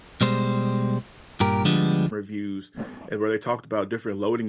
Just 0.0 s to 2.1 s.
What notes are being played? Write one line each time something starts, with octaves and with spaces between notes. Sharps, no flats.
B2 G3 G#3 C5
G2 A#2 G4 A#4
D3 F3 G3 G#3 B3 D4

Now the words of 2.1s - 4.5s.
reviews where they talked about different loading